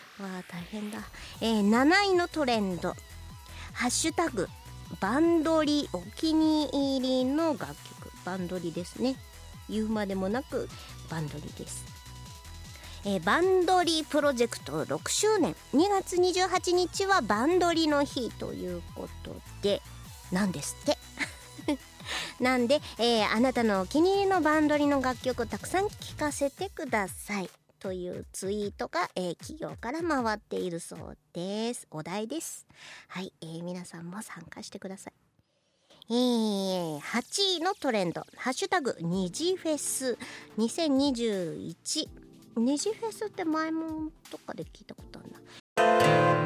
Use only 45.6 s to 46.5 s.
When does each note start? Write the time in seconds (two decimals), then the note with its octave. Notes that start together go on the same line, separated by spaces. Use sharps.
45.77 A3 F4 B4 C5 D#5 F5
46.00 A#2 D#3